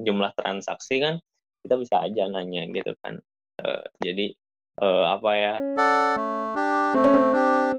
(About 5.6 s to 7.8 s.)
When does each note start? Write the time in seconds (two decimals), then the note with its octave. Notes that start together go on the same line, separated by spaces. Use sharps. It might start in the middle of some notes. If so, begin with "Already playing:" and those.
Already playing: C#4
5.77 A4 D5 F#5
6.16 A3
6.55 D4 G4
6.94 A3 C4
7.04 C#4
7.14 C4
7.33 D4 G4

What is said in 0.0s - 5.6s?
jumlah transaksi kan kita bisa aja nanya gitu kan. Uh, jadi uh, apa ya